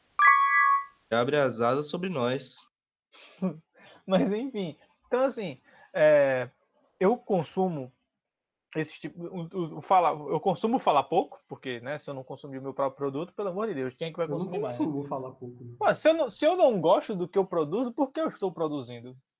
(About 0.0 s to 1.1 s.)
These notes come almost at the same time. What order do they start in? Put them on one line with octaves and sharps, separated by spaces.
D6 G#6 B6 C#6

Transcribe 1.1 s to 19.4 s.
Abre as asas sobre nós. Mas enfim, então assim, é, eu consumo esse tipo, o, o, falar, eu consumo falar pouco, porque, né, se eu não consumir o meu próprio produto, pelo amor de Deus, quem é que vai consumir mais? Eu não consumo mais, falar pouco. Né? se, eu não, se eu não gosto do que eu produzo, por que eu estou produzindo?